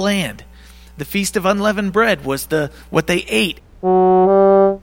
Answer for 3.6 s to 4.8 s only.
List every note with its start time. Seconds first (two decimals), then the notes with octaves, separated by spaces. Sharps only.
3.84 F#3
4.26 G3